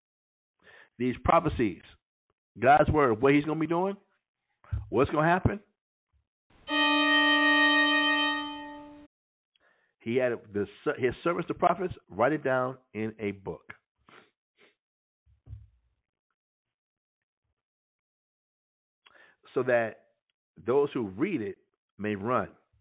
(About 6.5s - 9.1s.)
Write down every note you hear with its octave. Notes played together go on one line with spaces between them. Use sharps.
D4 D#5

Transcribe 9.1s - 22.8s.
He had his servants, the prophets, write it down in a book. So that those who read it may run